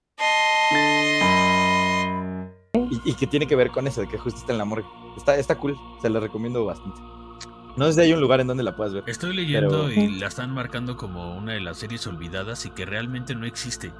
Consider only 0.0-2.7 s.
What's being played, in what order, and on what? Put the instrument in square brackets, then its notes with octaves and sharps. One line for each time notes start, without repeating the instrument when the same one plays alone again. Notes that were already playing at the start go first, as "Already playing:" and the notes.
[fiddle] D#5 C6 [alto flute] A5
[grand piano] D3 A6
[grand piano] F#2 [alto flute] B5